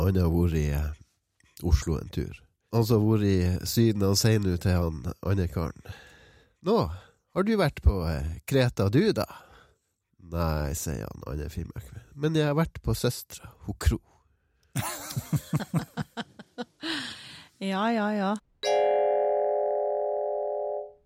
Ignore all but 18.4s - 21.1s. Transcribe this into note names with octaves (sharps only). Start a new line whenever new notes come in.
G#4 C5 D5 F5 F#5 G#5